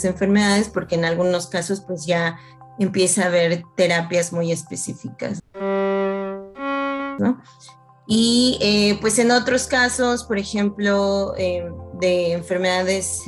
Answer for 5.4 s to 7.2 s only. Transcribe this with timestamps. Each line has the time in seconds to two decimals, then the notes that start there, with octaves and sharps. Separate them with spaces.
5.58 G3
6.58 C#4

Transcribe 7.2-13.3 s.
¿no? Y eh, pues en otros casos, por ejemplo, eh, de enfermedades